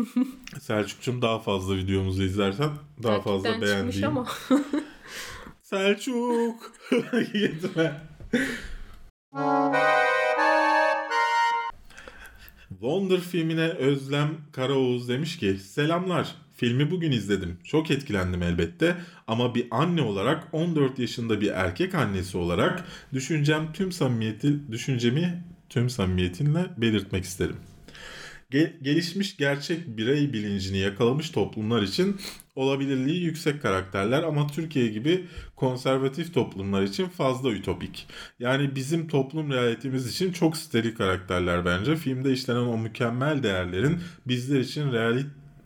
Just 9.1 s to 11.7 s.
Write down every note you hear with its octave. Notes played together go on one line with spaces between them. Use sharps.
D3 C#4
B4 C5 D#5 F#5 G5
D#4 C#5 D5 G#5 A5
A#4 A#5 C6 F#6